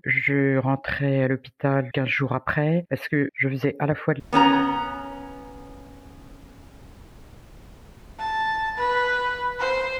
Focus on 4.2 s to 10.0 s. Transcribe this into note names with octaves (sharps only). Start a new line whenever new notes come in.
B3 C#4 A4 A#5
A5
B4
C5